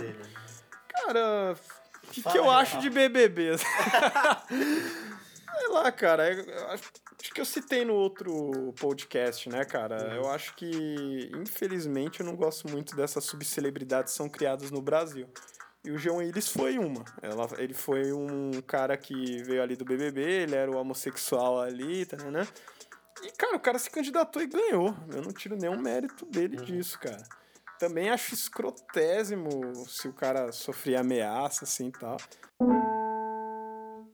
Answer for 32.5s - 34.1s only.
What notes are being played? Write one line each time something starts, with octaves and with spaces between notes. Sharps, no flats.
B3
A3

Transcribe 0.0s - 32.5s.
dele? Cara, o que, que eu real. acho de BBB? Sei lá, cara. Eu acho, acho, que eu citei no outro podcast, né, cara? Uhum. Eu acho que, infelizmente, eu não gosto muito dessas subcelebridades que são criadas no Brasil. E o João Willis foi uma. Ela, ele foi um cara que veio ali do BBB, ele era o homossexual ali, tá, né? E, cara, o cara se candidatou e ganhou. Eu não tiro nenhum mérito dele uhum. disso, cara. Também acho escrotésimo se o cara sofrer ameaça, assim e tal.